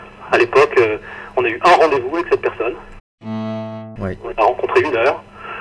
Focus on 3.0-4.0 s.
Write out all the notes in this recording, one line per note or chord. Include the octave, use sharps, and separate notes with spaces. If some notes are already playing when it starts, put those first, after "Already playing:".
A2 A3